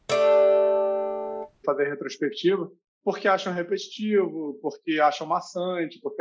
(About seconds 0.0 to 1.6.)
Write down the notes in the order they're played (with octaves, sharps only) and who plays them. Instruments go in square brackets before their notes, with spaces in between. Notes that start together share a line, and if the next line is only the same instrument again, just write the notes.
[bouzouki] A3 D4 G4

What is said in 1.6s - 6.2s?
fazer retrospectiva, porque acham repetitivo, porque acham maçante, porque